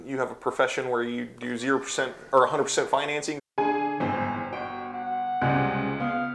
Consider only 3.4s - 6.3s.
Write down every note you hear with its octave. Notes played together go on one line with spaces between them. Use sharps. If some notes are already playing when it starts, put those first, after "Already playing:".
D3 G#4 G#5
G1 G#2 E3 C4
F#4 G5
F#5
C#2 C3 G3 G#3 F#6
B3 F5